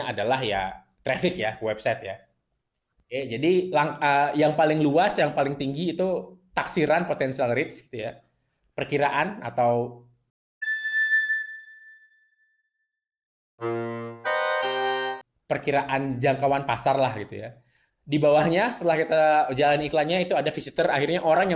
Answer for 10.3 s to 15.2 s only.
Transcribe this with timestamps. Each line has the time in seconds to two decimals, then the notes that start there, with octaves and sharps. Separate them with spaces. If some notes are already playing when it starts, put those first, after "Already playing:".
10.62 A6
13.61 A#2
14.25 B4 C5 D#5 F#5 G5 A#5
14.63 C3 G4 C5 G5 A#5